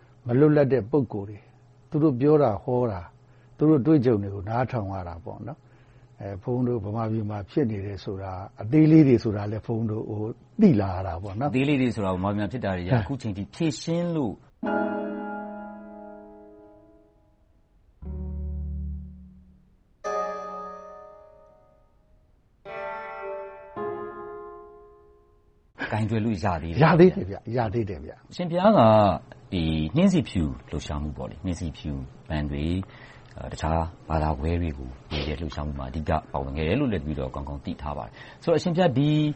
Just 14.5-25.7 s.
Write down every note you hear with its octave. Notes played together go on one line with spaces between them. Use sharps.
G#3 D#4 E4 D5 G#5 F6
D2 F#3
F#3 D#4 G#4 D5 D#5
G3 A3
F4 G#4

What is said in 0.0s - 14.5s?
မလွတ်လပ်တဲ့ပုဂ္ဂိုလ်တွေသူတို့ပြောတာဟောတာသူတို့အတွေ့အကြုံတွေကိုနားထောင်ရတာပေါ့။ဘုန်းဘုန်းတို့ဗမာပြည်မှာဖြစ်နေတယ်ဆိုတာအသေးလေးတွေဆိုတာလဲဘုန်းဘုန်းတို့သိလာရတာပေါ့။အသေးလေးတွေဆိုတာဗမာပြည်မှာဖြစ်နေတာတွေကအခုအချိန်အထိဖြေရှင်းလို့